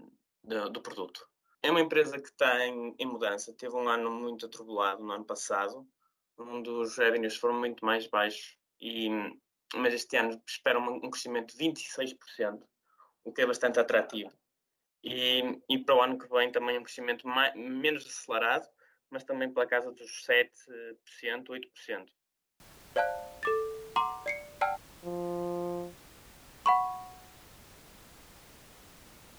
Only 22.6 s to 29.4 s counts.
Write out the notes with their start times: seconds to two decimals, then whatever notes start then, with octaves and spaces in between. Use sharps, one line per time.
22.96 C5 D5 F5 A5 F#6
23.43 A4 D6 A6
23.96 F#5 A#5 C6 D6
24.26 D5 C7 C#7
24.61 D5 F#5 G5 A5 E6 F6
25.04 F3
26.66 F#5 B5 C#6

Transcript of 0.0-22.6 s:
de, do produto. É uma empresa que está em, em mudança, teve um ano muito atribulado no ano passado, onde os revenues foram muito mais baixos, e, mas este ano esperam um crescimento de 26%, o que é bastante atrativo. E, e para o ano que vem também um crescimento mais, menos acelerado, mas também pela casa dos 7%, 8%.